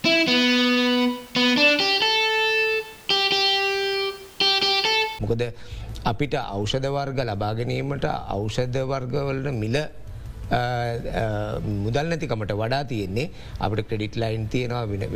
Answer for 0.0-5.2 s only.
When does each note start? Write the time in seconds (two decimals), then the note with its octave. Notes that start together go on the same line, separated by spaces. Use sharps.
0.05 E4
0.28 B3
1.36 B3
1.57 D4
1.80 G4
2.02 A4
3.10 G4
3.32 G4
4.41 G4
4.62 G4
4.85 A4